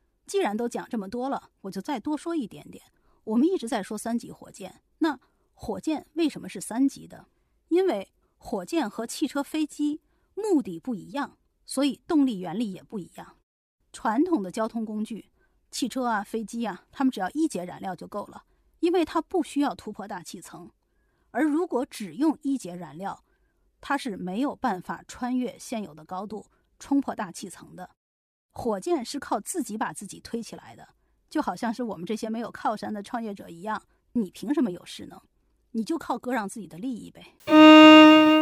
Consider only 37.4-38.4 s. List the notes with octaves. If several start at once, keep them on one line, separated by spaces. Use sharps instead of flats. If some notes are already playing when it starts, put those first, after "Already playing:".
D#4